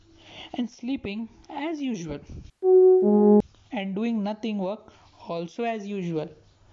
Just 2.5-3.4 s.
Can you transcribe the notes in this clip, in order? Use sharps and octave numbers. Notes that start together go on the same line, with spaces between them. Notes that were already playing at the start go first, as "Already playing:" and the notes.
F#4
G#3